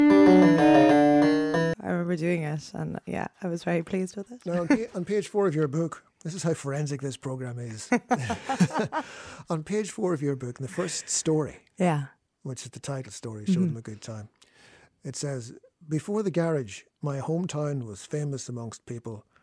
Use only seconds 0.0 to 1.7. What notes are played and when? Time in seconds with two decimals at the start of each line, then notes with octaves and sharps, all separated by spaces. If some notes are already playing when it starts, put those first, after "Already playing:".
Already playing: D4
0.10 G3
0.26 F#3
0.42 E3
0.58 D3 D#4
0.75 C#3
0.89 D3 D4
1.22 D#3
1.54 E3